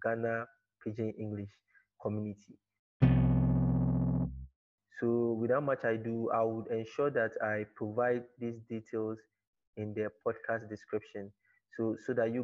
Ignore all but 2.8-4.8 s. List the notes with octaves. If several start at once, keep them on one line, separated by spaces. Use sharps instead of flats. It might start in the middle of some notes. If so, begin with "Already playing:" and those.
C2 C3 F3 B3